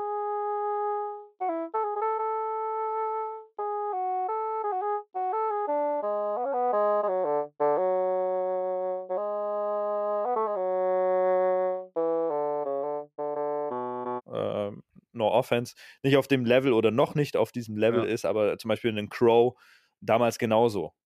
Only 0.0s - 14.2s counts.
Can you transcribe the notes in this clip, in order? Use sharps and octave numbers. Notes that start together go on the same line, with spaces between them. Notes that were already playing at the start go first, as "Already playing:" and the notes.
Already playing: G#4
F#4
E4
A4
G#4
G#4
A4
A4
G#4
F#4
A4
G#4
F#4
G#4
F#4
A4
G#4
D4
G#3
B3
C#4
B3
G#3
G#3
F#3
D3
D3
F#3
F#3
G#3
B3
A3
G#3
F#3
E3
D3
C#3
D3
D3
D3
B2
B2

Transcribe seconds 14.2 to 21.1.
äh, No Offense nicht auf dem Level oder noch nicht auf diesem Level Ja. ist, aber zum Beispiel einen Crow damals genauso.